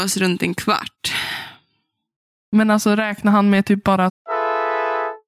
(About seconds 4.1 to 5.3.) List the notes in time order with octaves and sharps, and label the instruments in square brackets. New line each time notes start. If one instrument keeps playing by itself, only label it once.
[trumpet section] F4 G#4 A4 B4 E5